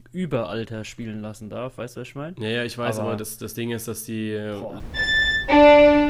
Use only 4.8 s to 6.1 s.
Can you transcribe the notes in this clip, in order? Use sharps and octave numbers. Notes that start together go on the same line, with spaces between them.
A6
D4